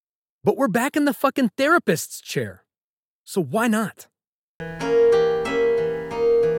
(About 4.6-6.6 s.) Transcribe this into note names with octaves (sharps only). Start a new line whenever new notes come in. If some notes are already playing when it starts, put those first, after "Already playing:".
Already playing: E3
A#3 C#4 E4 A#4
E3 G4
A#3 C#4 E4 E5
E3
A#3 D#4
E3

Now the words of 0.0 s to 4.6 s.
but we're back in the fucking therapist's chair. So why not?